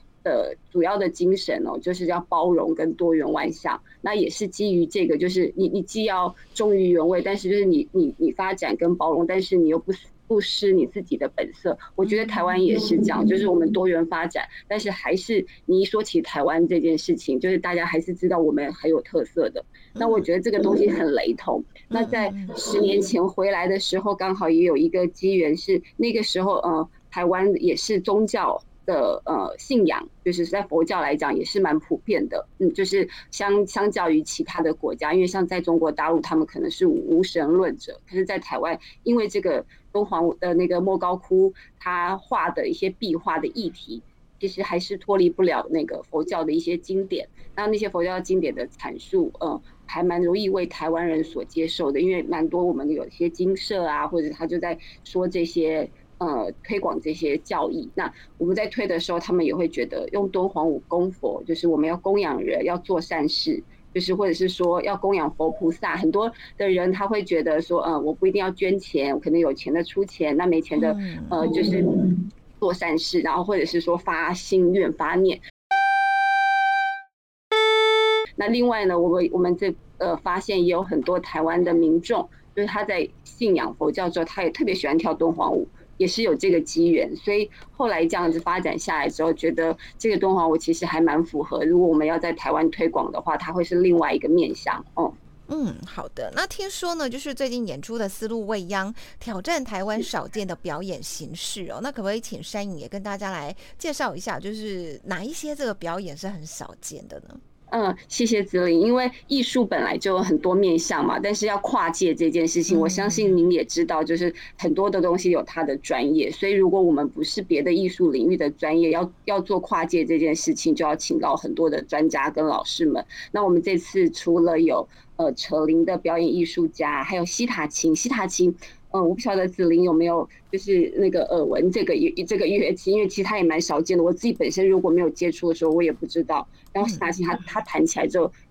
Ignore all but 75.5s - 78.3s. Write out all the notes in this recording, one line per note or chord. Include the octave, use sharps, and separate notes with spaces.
G5
A4